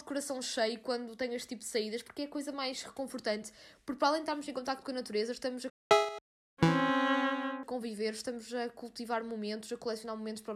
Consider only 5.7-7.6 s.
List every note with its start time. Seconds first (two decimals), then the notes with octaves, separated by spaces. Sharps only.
5.91 G#4 E5
6.63 E3 C4 C#4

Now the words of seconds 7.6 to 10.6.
conviver, estamos a cultivar momentos, a colecionar momentos para o